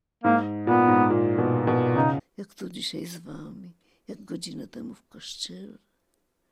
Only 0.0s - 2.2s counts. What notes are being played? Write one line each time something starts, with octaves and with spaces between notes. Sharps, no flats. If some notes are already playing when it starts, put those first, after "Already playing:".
G#2 A#3
A#2 B3
G#2
A#2
B2
B2
C#3 D#4